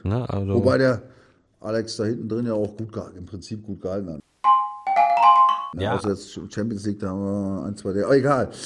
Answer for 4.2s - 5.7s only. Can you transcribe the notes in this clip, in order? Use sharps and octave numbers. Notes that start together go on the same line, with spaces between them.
G#5 C6
G5
F5 G#5
F5
A#5
G#5 C6
C6
C#6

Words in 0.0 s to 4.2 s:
Ne? Also, Wobei der Alex da hinten drin ja auch gut gehalten, im Prinzip gut gehalten hat.